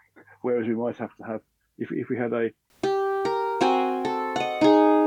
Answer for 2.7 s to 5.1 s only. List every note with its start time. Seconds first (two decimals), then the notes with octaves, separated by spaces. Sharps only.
2.83 G4
3.25 A#4
3.61 C4 F#4 G5 G#5
4.05 A4
4.36 D#5 F#5
4.61 D#4 G#4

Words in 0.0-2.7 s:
Whereas we might have to have, if, if we had a